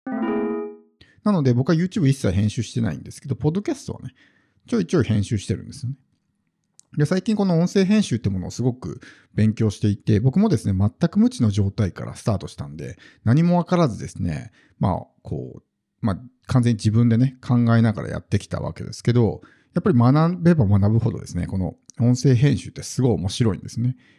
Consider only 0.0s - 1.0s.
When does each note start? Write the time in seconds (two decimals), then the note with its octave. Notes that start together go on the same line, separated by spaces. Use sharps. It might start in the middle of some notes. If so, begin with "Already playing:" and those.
0.07 C4
0.12 A3
0.17 A#3
0.23 E4
0.28 G#4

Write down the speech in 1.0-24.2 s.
なので僕は YouTube 一切編集してないんですけど、ポッドキャストはね、ちょいちょい編集してるんですよね。で、最近この音声編集ってものをすごく勉強していて、僕もですね、全く無知の状態からスタートしたんで、何もわからずですね、まあ、こう、まあ、完全に自分でね、考えながらやってきたわけですけど、やっぱり学べば学ぶほどですね、この音声編集ってすごい面白いんですね。